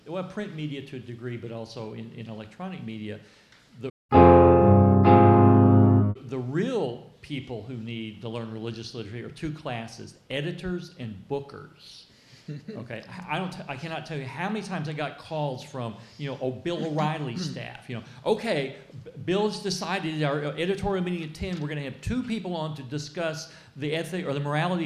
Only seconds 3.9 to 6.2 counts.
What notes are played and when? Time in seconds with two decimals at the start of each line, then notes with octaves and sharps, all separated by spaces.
4.12 F2 C3 F3 C4 F4 G#4
4.59 G2
5.05 G#2 C3 F3 C4 F4 G#4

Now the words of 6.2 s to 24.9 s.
the real people who need to learn religious literature are two classes editors and bookers. Okay, I don't. T- I cannot tell you how many times I got calls from you know, oh, Bill O'Reilly staff. You know, okay, B- Bill's decided our uh, editorial meeting at ten. We're going to have two people on to discuss the ethic or the morality